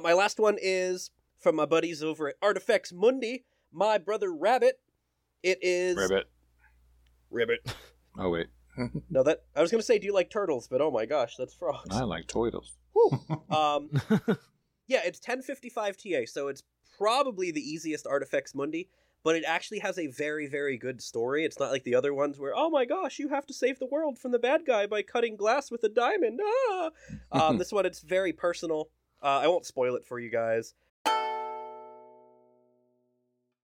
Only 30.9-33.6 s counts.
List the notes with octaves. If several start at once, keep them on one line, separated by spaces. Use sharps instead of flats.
B2 A4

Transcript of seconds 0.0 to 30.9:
my last one is from my buddies over at Artifex Mundi. My brother Rabbit. It is Ribbit. Ribbit. Oh wait, No, that I was gonna say, do you like turtles? But oh my gosh, that's frogs. I like Toidles. Um, yeah, it's 1055 TA, so it's probably the easiest Artifex Mundi, but it actually has a very, very good story. It's not like the other ones where, oh my gosh, you have to save the world from the bad guy by cutting glass with a diamond. Ah! Um, this one, it's very personal. Uh, I won't spoil it for you guys,